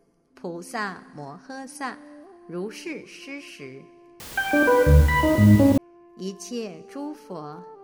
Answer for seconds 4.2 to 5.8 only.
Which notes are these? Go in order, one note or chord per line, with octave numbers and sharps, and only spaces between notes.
G5
D4
B4
D2
B5
D#4
G#2
C#4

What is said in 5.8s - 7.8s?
一切诸佛。